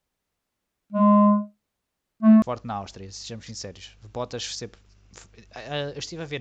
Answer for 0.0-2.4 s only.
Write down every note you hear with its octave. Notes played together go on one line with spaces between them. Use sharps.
G#3
A3